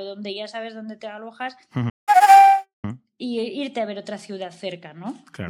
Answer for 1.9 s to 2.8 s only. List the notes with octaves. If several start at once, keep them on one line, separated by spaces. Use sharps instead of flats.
G#5
F#5
G#5
G5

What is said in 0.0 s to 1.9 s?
donde ya sabes dónde te alojas